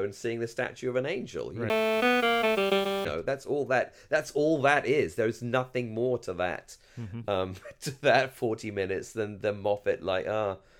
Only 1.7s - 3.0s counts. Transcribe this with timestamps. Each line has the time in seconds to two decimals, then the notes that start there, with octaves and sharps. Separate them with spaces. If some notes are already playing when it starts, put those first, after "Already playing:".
Already playing: A3
2.02 B3
2.22 A#3
2.43 A3
2.57 G3
2.71 G3
2.85 G3